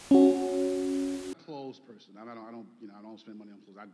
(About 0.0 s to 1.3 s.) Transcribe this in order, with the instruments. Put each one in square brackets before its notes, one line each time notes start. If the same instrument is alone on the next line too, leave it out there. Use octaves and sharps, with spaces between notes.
[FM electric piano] C#4 F#4